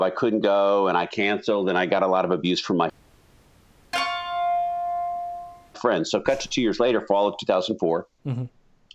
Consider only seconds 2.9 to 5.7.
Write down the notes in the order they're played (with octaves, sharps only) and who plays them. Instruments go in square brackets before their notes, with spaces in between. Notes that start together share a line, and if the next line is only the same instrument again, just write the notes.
[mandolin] F4 F5 C#6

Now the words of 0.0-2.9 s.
I couldn't go, and I canceled, and I got a lot of abuse from my